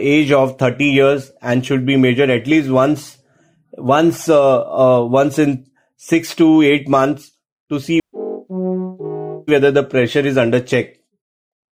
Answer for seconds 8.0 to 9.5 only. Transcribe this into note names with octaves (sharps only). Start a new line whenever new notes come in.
G#3 B3 D4 F4 G4 A4
F#3
D#3 F#4 G#4